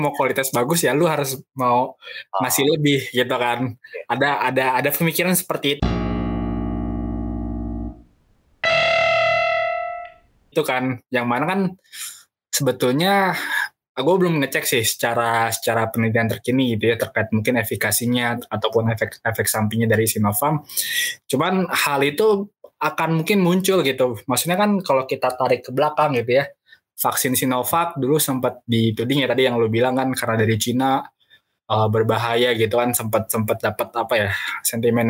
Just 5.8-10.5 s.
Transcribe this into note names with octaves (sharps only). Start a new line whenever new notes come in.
A#1 G#2
E5 F5